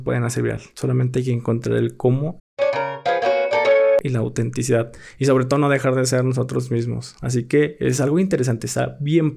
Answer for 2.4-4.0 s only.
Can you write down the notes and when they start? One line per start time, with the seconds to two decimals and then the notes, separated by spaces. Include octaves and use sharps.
2.59 C#4 D4
2.73 C#3 A#4
3.06 F3 B3 G#4
3.22 A#3 B3 C#4 F#4
3.51 A#3 A4 D5
3.65 C#4 A4 C#5 D#5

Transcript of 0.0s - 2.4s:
pueden hacer viral. Solamente hay que encontrar el cómo